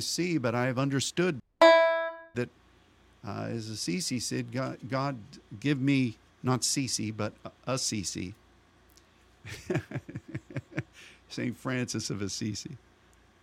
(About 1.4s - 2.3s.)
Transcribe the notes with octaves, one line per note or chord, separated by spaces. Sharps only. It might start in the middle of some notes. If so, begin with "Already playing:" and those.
E4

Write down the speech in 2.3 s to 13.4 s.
that, uh, as Assisi said, God, God give me, not Cece, but Assisi. St. Francis of Assisi.